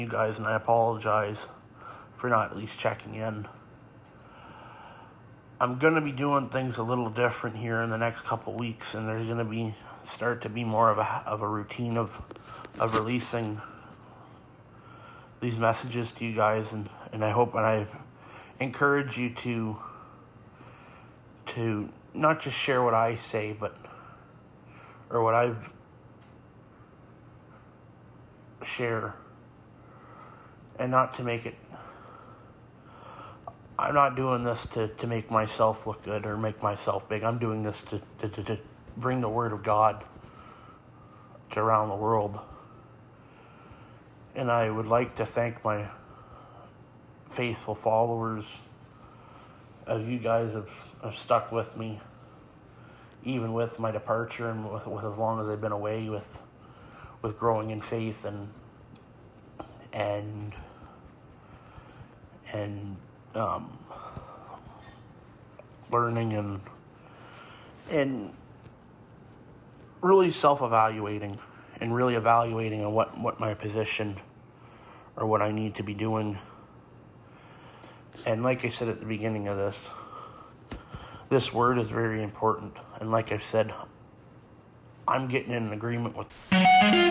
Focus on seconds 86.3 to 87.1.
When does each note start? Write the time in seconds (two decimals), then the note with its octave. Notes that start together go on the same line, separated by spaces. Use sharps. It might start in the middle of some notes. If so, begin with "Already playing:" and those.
86.53 F#3
86.65 F#5
86.81 G#3
86.93 F4